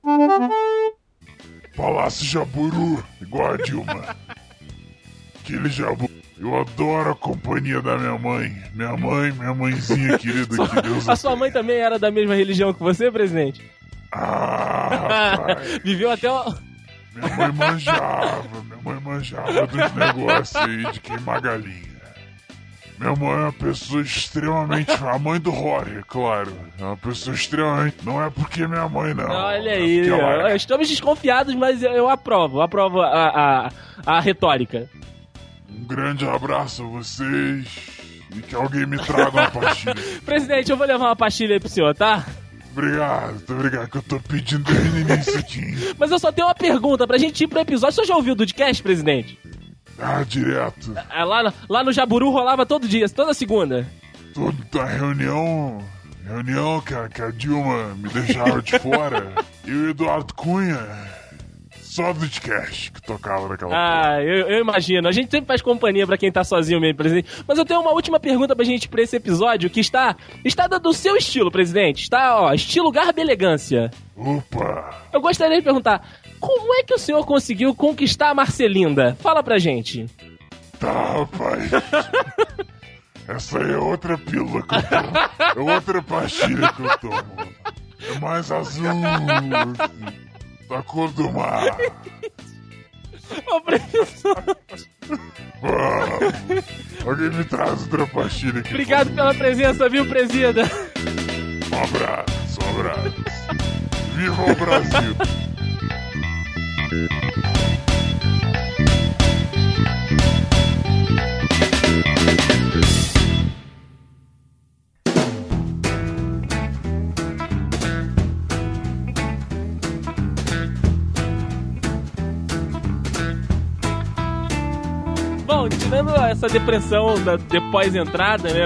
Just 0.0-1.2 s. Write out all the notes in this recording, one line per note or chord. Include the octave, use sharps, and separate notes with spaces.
D4
D4
G4
B3
A4